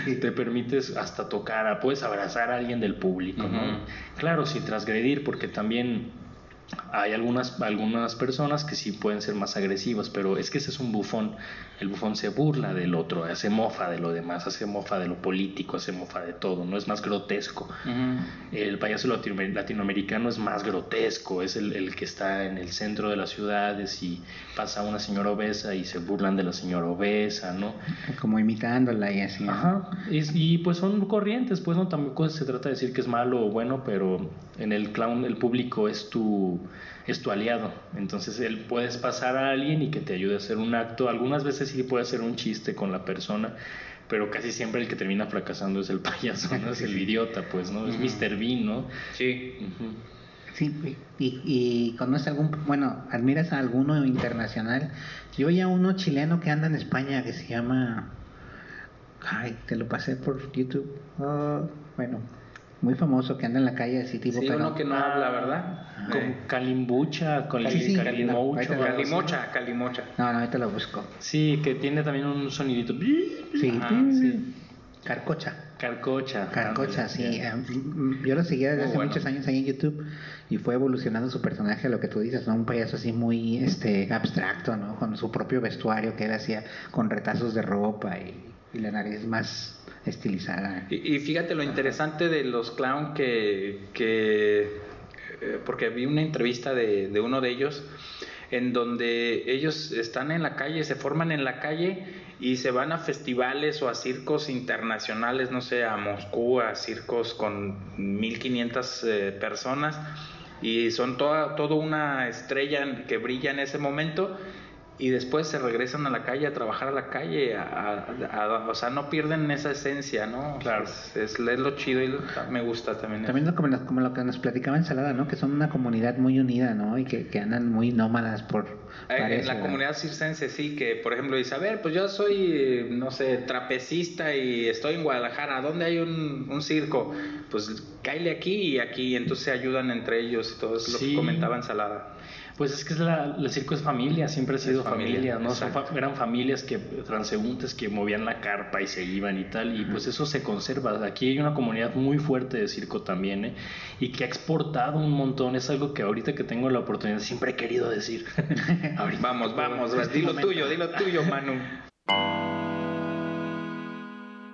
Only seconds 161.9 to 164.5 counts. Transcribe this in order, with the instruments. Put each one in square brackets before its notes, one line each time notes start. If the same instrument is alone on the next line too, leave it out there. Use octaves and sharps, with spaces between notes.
[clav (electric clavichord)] G2 [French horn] E3 [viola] G#3 B3 [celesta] C7 F#7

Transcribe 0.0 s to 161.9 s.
te permites hasta tocar, a- puedes abrazar a alguien del público, ¿no? Claro, sin transgredir, porque también hay algunas, algunas personas que sí pueden ser más agresivas, pero es que ese es un bufón. El bufón se burla del otro, hace mofa de lo demás, hace mofa de lo político, hace mofa de todo, no es más grotesco. El payaso latinoamer- latinoamericano es más grotesco, es el, el que está en el centro de las ciudades y pasa una señora obesa y se burlan de la señora obesa, ¿no? Como imitándola y así. ¿no? Ajá, y, y, pues son corrientes, pues no tampoco se trata de decir que es malo o bueno, pero en el clown el público es tu es tu aliado, entonces él puedes pasar a alguien y que te ayude a hacer un acto, algunas veces sí puede hacer un chiste con la persona, pero casi siempre el que termina fracasando es el payaso, no es el idiota, pues, ¿no? Es Mr. Bean, ¿no? Sí. Sí, y, y, conoces algún, bueno, admiras a alguno internacional. Yo ya uno chileno que anda en España que se llama, ay, te lo pasé por YouTube. Oh, bueno, muy famoso que anda en la calle así tipo. Sí, pero- uno que no habla, ¿verdad? Como Eh, Calimbucha, Cali- Sí, sí. Calimocha, Calimocha. No, no, ahorita lo busco. Sí, que tiene también un sonidito. Sí, Ajá, sí. Carcocha. Carcocha. Carcocha, ándale, sí. eh, Yo lo seguía desde Muy hace bueno. muchos años ahí en YouTube y fue evolucionando su personaje a lo que tú dices, ¿no? Un payaso así muy este abstracto, ¿no? Con su propio vestuario que él hacía con retazos de ropa y, y la nariz más estilizada. Y, y fíjate lo interesante de los clown que, que eh, porque vi una entrevista de, de uno de ellos en donde ellos están en la calle, se forman en la calle y se van a festivales o a circos internacionales, no sé, a Moscú, a circos con 1500 eh, personas y son toda, toda una estrella que brilla en ese momento y después se regresan a la calle a trabajar a la calle, a- a- a- o sea, no pierden esa esencia, ¿no? Claro. Es, es, es lo chido y lo- me gusta también. También lo- como, lo- como lo que nos platicaba Ensalada, ¿no? Que son una comunidad muy unida, ¿no? Y que, que andan muy nómadas por... Eh, En la ciudades. comunidad circense sí, que por ejemplo dice, a ver, pues yo soy, eh, no sé, trapecista y estoy en Guadalajara, ¿dónde hay un, un circo? Pues cáile aquí y aquí, y entonces se ayudan entre ellos y todo lo Sí. que comentaba Ensalada. Pues es que es la, el circo es familia, siempre ha sido familia, familia, ¿no? Son eran familias que transeúntes que movían la carpa y se iban y tal, y pues eso se conserva. Aquí hay una comunidad muy fuerte de circo también, ¿eh? Y que ha exportado un montón, es algo que ahorita que tengo la oportunidad siempre he querido decir. Ahorita Vamos, vamos, este dilo tuyo, dilo tuyo, Manu.